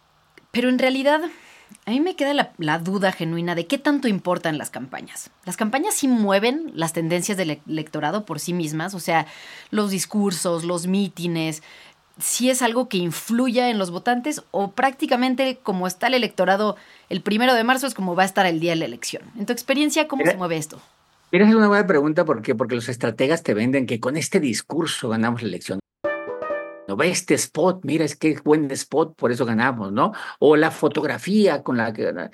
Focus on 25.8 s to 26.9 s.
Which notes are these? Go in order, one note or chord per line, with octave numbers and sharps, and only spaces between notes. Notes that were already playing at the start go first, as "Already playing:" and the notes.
E4 D5
G#4 B4
D#5
E4 D5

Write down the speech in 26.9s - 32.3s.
O ve este spot, mira, es que es buen spot, por eso ganamos, ¿no? O la fotografía con la que